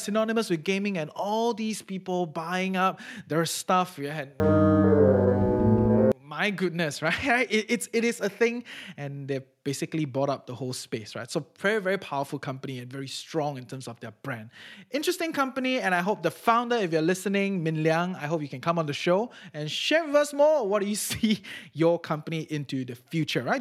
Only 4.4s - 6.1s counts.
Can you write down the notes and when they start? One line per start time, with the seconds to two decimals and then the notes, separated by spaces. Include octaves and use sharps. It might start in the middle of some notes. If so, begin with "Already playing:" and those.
Already playing: G2 D#3
4.85 D3
4.99 C3
5.12 B2
5.27 B2
5.41 G#2
5.60 A2
5.78 A2
5.90 B2
5.97 C3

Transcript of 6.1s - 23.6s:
my goodness, right? It, it's it is a thing, and they're basically bought up the whole space, right? So very, very powerful company and very strong in terms of their brand. Interesting company, and I hope the founder, if you're listening, Min Liang, I hope you can come on the show and share with us more. What do you see your company into the future, right?